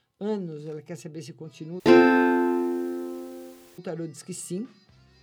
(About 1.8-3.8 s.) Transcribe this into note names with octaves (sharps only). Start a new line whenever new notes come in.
C4 F4 A4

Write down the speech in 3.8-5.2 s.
O tarô diz que sim.